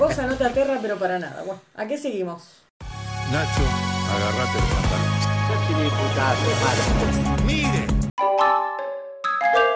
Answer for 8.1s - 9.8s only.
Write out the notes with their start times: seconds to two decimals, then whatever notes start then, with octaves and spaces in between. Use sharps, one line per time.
8.18 G4 D5 G5 B5
8.38 G#5 A5 C6 D6 E6 A6
8.79 C#5
9.24 D#6 E6 G#6
9.41 F5 G#5 G#6 C7
9.53 A#4 C5 E5 D6 G6 F7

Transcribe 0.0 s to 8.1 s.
cosa no te aterra, pero para nada. Bueno, ¿a qué seguimos? Nacho, agarrate los pantalones. Mire,